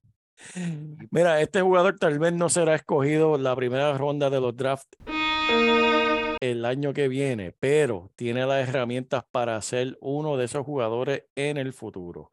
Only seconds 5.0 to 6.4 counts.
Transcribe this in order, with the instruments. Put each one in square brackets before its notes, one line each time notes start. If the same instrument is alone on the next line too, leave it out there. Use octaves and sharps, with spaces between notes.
[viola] D#4
[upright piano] A#3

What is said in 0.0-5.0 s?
Mira, este jugador tal vez no será escogido en la primera ronda de los drafts